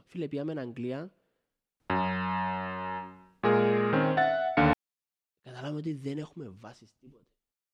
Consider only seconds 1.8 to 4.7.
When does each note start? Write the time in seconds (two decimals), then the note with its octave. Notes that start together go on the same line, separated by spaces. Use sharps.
1.90 F#2
3.43 A#2 G#3 G#4 A#4
3.93 D#3 C4 C#4
4.17 E5 F#5 A6
4.57 D#2 D3 D4 F5 C#7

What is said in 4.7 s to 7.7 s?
καταλάβαμε ότι δεν έχουμε βάσεις τίποτε.